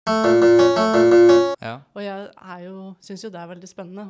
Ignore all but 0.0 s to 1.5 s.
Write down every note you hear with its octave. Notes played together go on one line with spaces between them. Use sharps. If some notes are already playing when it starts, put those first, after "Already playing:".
A3
A#2
A#2
C#4
A3
A#2
A#2
C#4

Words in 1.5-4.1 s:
ja. Og jeg syns jo det er veldig spennende.